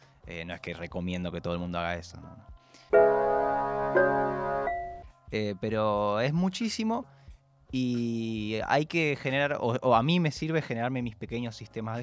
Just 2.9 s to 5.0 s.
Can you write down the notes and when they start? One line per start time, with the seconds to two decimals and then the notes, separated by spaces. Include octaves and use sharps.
2.93 C#3 G#3 G#4 B4 E5
3.95 F#4 C#5 D5
4.67 F5